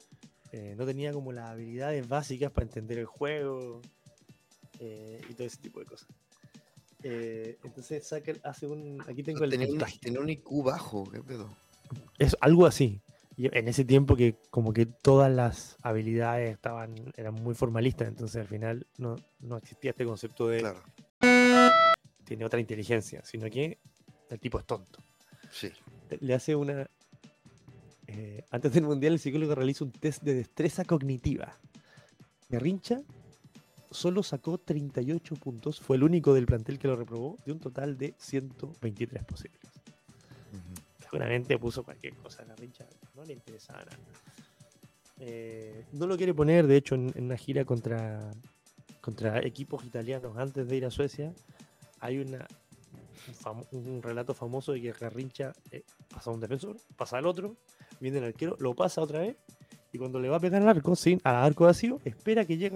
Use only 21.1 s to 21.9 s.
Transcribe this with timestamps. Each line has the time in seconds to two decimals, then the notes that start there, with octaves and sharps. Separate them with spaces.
21.23 B3 F#5
21.54 E5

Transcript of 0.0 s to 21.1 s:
eh, no tenía como las habilidades básicas para entender el juego y todo ese tipo de cosas. Eh, entonces Sacker hace un. Aquí tengo el Tenía un, puntaje. tenía un IQ bajo, ¿qué pedo? Es algo así. Y en ese tiempo que como que todas las habilidades estaban eran muy formalistas, entonces al final no, no existía este concepto de Claro,